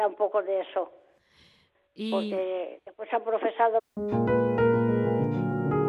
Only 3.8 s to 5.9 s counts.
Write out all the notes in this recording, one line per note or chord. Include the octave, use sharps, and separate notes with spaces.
G#3
A#2
A#2 B4
G#3
A#2 A#4
A#2
G#3
A#2
D3
F#3
F#3
D3
G#4